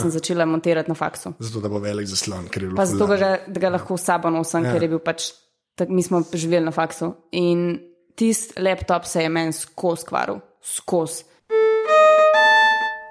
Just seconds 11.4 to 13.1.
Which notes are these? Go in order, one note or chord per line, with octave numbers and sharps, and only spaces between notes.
A4
D#5
A5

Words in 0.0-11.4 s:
sem začela montirati na faksu. Zato, da bo velik zaslon, ker je bilo Pa zato, da ga, da ga lahko s sabo nosim, Ja. ja. ker je bil pač, tak, mi smo živeli na faksu. In tisti laptop se je meni skozi kvaril, skozi.